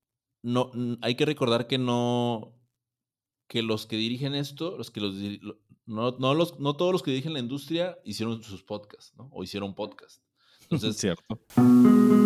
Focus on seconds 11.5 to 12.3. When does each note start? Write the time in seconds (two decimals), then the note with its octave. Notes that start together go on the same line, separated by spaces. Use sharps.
11.57 B2
11.85 G#3
12.10 G#3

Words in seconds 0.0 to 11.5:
no, hay que recordar que no, que los que dirigen esto, los que los, no, no, los, no todos los que dirigen la industria hicieron sus podcasts, ¿no? O hicieron podcast. Entonces, Cierto.